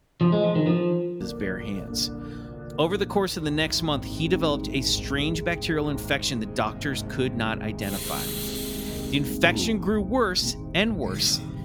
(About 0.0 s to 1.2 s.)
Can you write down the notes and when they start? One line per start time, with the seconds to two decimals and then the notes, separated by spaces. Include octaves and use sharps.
0.21 F3
0.32 G#3
0.44 F3
0.55 D#3
0.67 F3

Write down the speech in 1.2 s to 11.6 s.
his bare hands. Over the course of the next month, he developed a strange bacterial infection that doctors could not identify. The infection grew worse and worse,